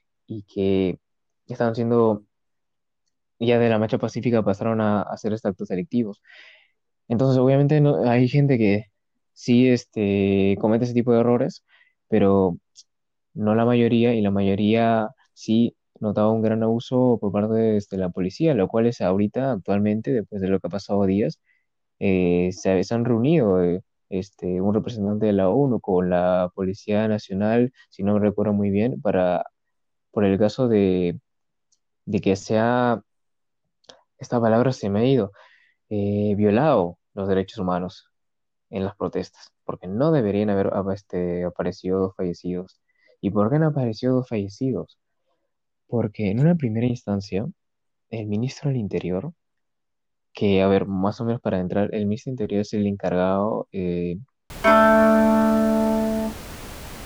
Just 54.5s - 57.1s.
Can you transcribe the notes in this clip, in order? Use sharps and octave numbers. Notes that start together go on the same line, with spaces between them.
A3 D4